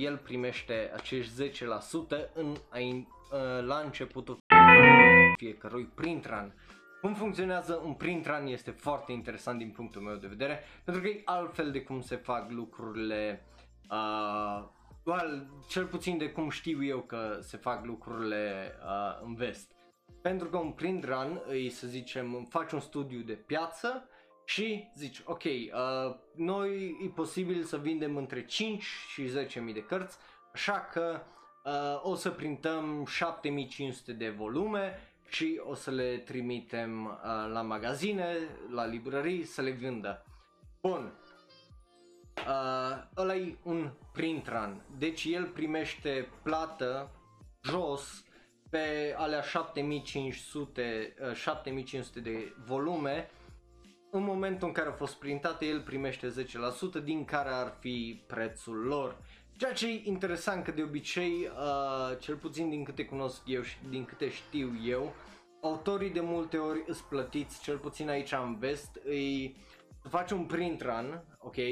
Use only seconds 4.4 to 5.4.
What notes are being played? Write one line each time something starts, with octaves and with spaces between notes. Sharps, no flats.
F2 A4
B4
C#3 F#3 B3
A#4
F2 B4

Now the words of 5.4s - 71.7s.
fiecărui print run. Cum funcționează un print run este foarte interesant din punctul meu de vedere, pentru că e altfel de cum se fac lucrurile, uh, well, cel puțin de cum știu eu că se fac lucrurile uh, în vest. Pentru că un print run îi să zicem faci un studiu de piață și zici ok, uh, noi e posibil să vindem între 5 și 10.000 de cărți, așa că uh, o să printăm 7500 de volume și o să le trimitem uh, la magazine, la librării să le vândă. Bun. Uh, ăla e un print run. Deci el primește plată jos pe alea 7500, uh, 7500 de volume în momentul în care au fost printate, el primește 10% din care ar fi prețul lor. Ceea ce e interesant că de obicei, uh, cel puțin din câte cunosc eu și din câte știu eu, autorii de multe ori îți plătiți, cel puțin aici în vest, îi să faci un print run, ok,